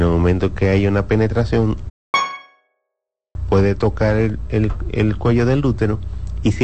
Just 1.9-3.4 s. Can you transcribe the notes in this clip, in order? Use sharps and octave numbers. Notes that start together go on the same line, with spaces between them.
C#6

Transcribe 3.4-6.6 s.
puede tocar el, el- el cuello del útero. Y si